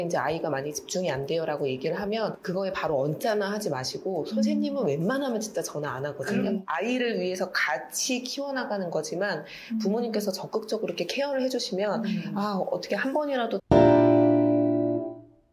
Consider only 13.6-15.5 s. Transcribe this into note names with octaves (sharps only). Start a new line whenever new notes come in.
A#2 D4 E4 F4 G4 A#5